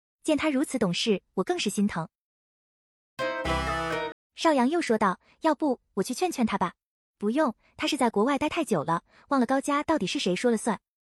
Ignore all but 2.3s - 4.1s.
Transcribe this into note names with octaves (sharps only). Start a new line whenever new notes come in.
D#4 E4 C5
C2 E3 G4 B4
A4 E5 D#6 A6
D#4 A#4 F#6